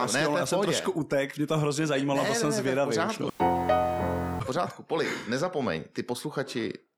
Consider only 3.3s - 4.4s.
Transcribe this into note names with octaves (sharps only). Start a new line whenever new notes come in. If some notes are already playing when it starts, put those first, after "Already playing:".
F1 F2 F3 F#5 A#5
D#5 F#5
F1 F2 F3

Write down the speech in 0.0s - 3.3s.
prostě, Ne, to já jsem pohodě. trošku utek, mě to hrozně zajímalo, Ne, to ne, jsem ne, zvědavý. V pořádku, no.